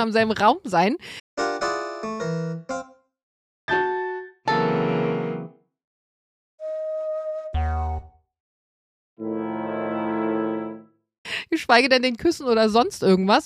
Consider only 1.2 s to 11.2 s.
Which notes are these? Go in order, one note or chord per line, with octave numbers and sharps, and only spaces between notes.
D4 F4 G4 A#4 F5 F#5
E4 F4 G#4 D5 E5 F#5
A3
E3 A#4
C4 F5
F#4 A5 G6 A6
C#3 E3 F#3 A#3 C4 A4 A#4
D#5
D#2 F#5
A2 D#3 F3 E4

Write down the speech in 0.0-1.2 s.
mal in seinem Raum sein,